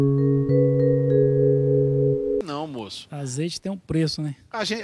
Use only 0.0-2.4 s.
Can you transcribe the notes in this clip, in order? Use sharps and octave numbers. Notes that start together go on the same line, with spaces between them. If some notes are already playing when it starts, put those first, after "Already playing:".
Already playing: C#3 C#4 G#4
A#4
C#3 B4
A#4
G#4